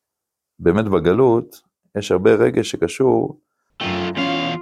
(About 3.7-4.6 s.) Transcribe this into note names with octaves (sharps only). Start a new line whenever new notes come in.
F#2 A3 F4 G5
E2 C#4 F4 F5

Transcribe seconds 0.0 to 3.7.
באמת בגלות יש הרבה רגש שקשור